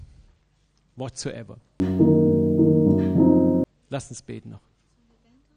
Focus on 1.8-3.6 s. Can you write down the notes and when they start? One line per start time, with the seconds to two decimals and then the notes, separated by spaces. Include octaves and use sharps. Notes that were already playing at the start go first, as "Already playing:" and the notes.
Already playing: F#2
1.99 D#3 A#3 D#4
2.28 F#2
2.58 D#3 A#3 D#4
2.86 F#2
3.15 F3 C4 D#4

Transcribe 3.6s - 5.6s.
Lass uns beten noch.